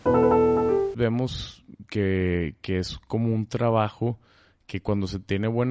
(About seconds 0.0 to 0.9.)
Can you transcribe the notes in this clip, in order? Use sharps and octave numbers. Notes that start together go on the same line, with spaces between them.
E2 B2 B4
A4
B4
A4
A4
G4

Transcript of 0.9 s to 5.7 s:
vemos que, que es como un trabajo que cuando se tiene buen